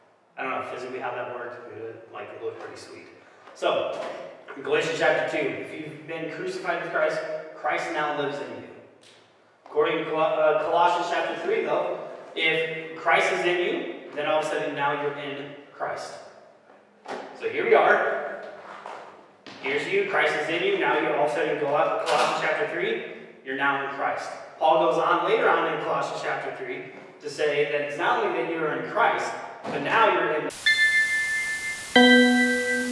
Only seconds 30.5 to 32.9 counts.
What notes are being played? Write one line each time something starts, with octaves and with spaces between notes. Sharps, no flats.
A6 C7
B3 G6 B6